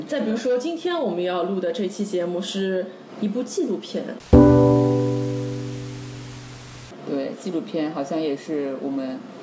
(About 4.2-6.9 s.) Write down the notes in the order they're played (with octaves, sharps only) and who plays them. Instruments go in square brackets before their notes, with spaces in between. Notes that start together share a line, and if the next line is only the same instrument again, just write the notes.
[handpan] B2 B3 D4 G4 B4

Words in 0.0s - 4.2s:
再比如说，今天我们要录的这期节目是。一部纪录片，